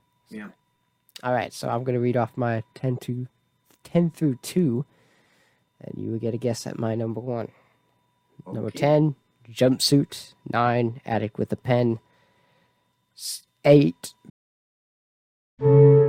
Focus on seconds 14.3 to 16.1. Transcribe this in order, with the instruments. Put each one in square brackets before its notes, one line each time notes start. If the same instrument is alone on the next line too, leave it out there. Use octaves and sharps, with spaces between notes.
[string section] C#3 [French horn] A4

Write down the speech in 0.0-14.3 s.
Yeah. All right, so I'm gonna read off my ten to ten through two, and you will get a guess at my number one. Number 10, jumpsuit. 9, addict with a pen. 8,